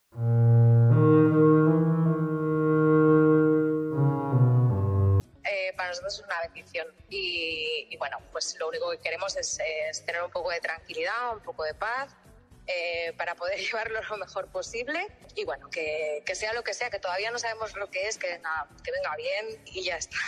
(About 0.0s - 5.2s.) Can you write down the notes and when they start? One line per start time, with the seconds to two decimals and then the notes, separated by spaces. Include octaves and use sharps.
0.16 A#2
0.92 D#3
1.29 D#3
1.67 E3
2.05 D#3
3.93 C#3
4.32 B2
4.70 G2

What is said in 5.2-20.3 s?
eh, para nosotros es una bendición. Y, y bueno, pues lo único que queremos es, es tener un poco de tranquilidad, un poco de paz. Eh, para poder llevarlo lo mejor posible y bueno, que, que sea lo que sea, que todavía no sabemos lo que es, que nada, que venga bien y ya está.